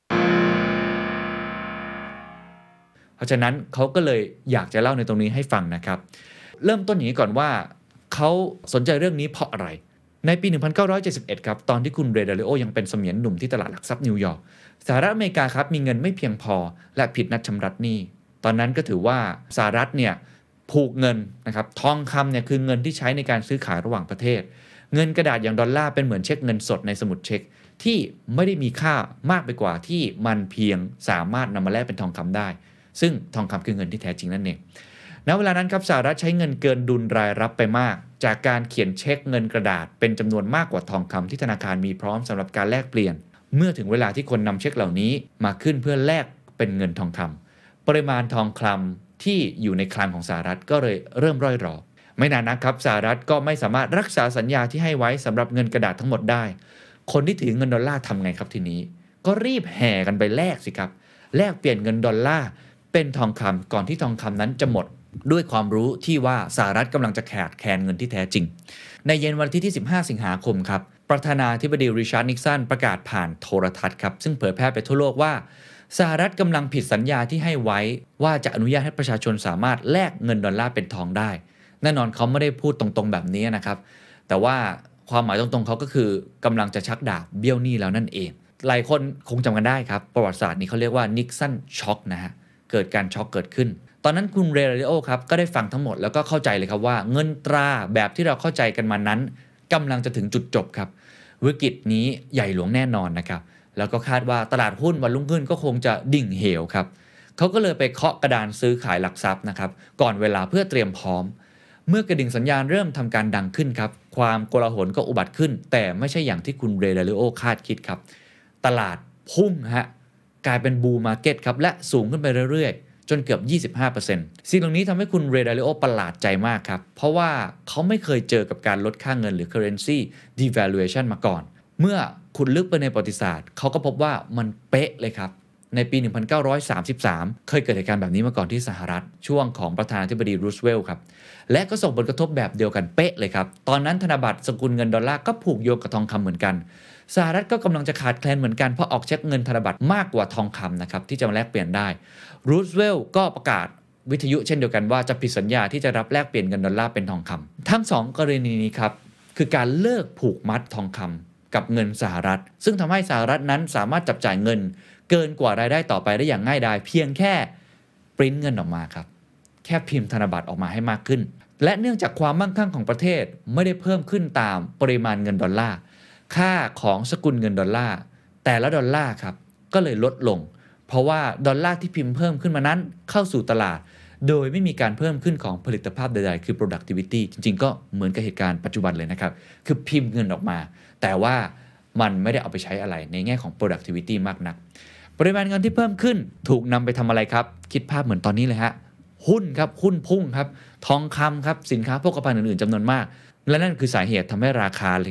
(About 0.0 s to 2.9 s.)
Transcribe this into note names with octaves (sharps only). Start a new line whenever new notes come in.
C#2 A#2 F3